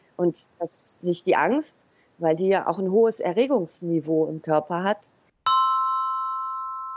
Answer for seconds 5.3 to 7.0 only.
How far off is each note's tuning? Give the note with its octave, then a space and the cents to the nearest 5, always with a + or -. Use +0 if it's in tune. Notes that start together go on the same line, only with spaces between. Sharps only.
C6 +0 E6 +0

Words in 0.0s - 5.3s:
Und dass sich die Angst, weil die ja auch ein hohes Erregungsniveau im Körper hat,